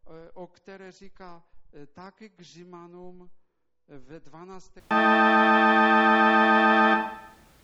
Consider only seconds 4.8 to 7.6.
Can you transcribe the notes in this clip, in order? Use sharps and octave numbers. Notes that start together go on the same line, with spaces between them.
A3 E4 D#5 G5 A5